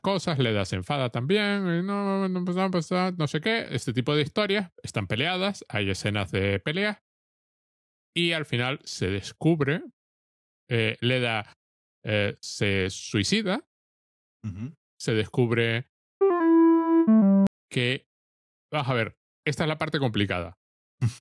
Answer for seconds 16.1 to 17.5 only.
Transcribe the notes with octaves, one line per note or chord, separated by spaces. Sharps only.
G4
F4
E4
A3
G3